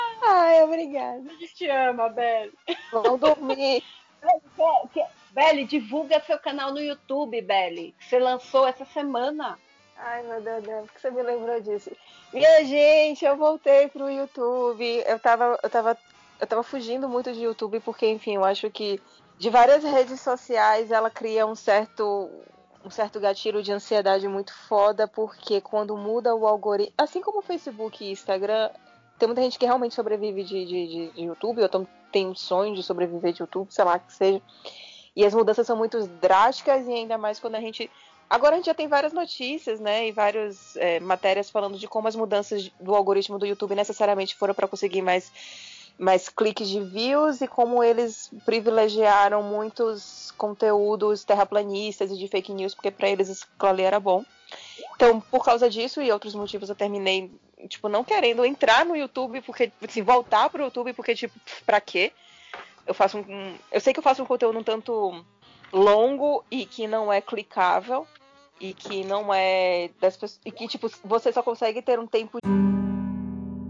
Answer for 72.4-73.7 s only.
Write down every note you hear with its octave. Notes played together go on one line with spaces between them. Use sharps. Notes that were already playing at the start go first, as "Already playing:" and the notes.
E2 B2 G3 B3 D4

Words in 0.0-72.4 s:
Ai, obrigada. A gente te ama, Belle. Vão dormir. Belle, divulga seu canal no YouTube, Belle. Você lançou essa semana. Ai, meu Deus, Deus, por que você me lembrou disso? Minha gente, eu voltei pro YouTube. Eu tava, eu tava, eu tava fugindo muito de YouTube porque, enfim, eu acho que de várias redes sociais ela cria um certo um certo gatilho de ansiedade muito foda, porque quando muda o algoritmo, assim como o Facebook e Instagram, tem muita gente que realmente sobrevive de, de, de, de YouTube, ou então tem um sonho de sobreviver de YouTube, sei lá que seja. E as mudanças são muito drásticas, e ainda mais quando a gente Agora a gente já tem várias notícias, né, e várias é, matérias falando de como as mudanças do algoritmo do YouTube necessariamente foram para conseguir mais, mais cliques de views e como eles privilegiaram muitos conteúdos terraplanistas e de fake news, porque para eles aquilo ali era bom. Então, por causa disso e outros motivos, eu terminei, tipo, não querendo entrar no YouTube, porque, assim, voltar pro YouTube, porque, tipo, pra quê? Eu faço um- Eu sei que eu faço um conteúdo um tanto longo e que não é clicável e que não é das pessoas, e que tipo você só consegue ter um tempo